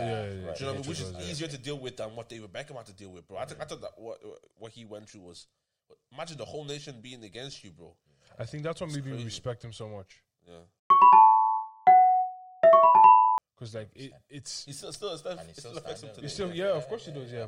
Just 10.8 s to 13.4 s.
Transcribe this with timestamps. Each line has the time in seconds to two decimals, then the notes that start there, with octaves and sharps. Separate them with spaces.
10.90 C#6
11.02 B5
11.13 A5
11.87 F#5
12.63 E5
12.73 C#6
12.83 B5
12.95 A5
13.04 B5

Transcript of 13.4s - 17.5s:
Because like it, it's he's still still, still, And he's it still still affects him today. It's still, yeah, of course it does, yeah.